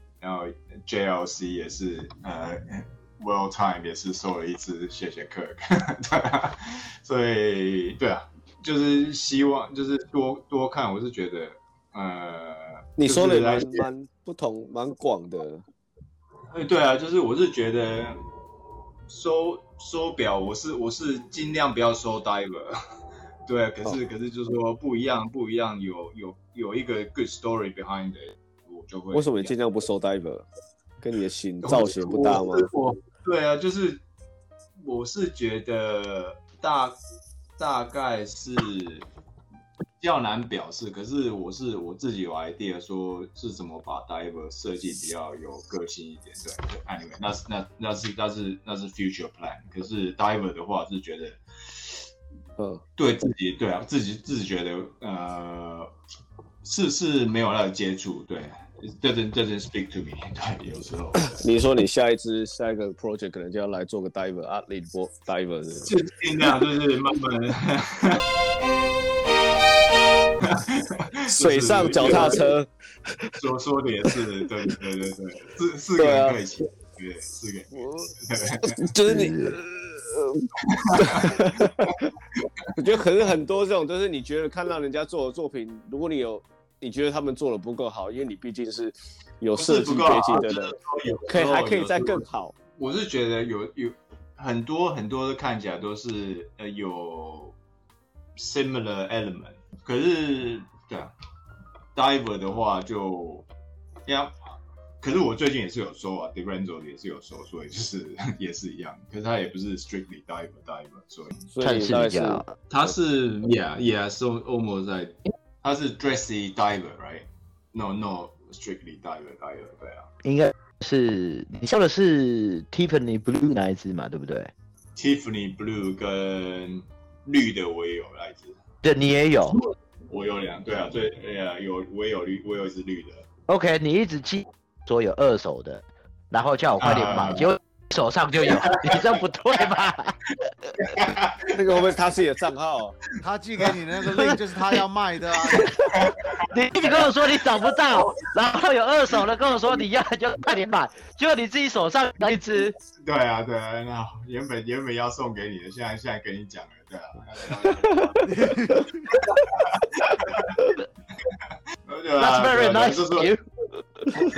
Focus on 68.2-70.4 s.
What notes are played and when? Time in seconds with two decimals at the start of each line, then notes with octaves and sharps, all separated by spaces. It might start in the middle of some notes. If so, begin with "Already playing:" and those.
Already playing: C5 F5
68.61 C4 G4 C5
69.26 A#3 D#4 G4 A#4 D#5
69.58 D#5 G5
69.90 A#3 G4 A#4 D#5